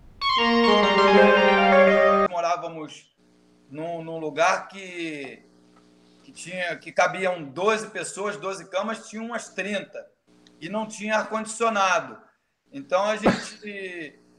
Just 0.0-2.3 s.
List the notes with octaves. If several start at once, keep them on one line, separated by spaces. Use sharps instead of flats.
C#6
C6
A#3 A#5
C#6
G#3 C6
G3 A#5
G3 C6
G#5
G#3 C5
G3 C5
A#5
G5
F5
C#5
G3 D#5